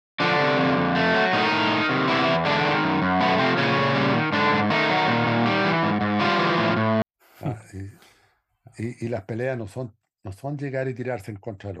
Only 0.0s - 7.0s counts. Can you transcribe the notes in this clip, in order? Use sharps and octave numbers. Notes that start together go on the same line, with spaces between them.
D3 F3 D4
C3
F2
F2
A3
F#3
A2 D#3 D#4
A2
D#3
C3
E2 E3 E4
E2
D3 G#3 D4
D#3
F#2
F#2
B2 A3 B3
C3 F3 C4
A#2 C#3 C#4
A#2
G3
D#3
G#2 D3 D4
G#2
D#3 A3 D#4
F#3
A#2
A#2
G3
E3
G#2
G#2
F3 G3 F4
E3
A2
A2